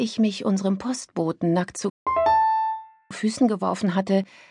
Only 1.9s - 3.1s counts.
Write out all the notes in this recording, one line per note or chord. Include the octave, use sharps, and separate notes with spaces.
C6
E5
A5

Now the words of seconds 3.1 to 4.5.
Füßen geworfen hatte,